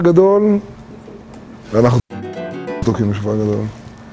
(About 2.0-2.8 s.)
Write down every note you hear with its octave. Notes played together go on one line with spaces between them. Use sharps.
G2 A#2 D#3 D4
E3 D#4 F#4
E2 D3 F3 G4 B4 E5
C#3 F3 C#4 F#4
A3 D4 F#4 G4 B4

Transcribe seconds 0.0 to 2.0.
גדול, ואנחנו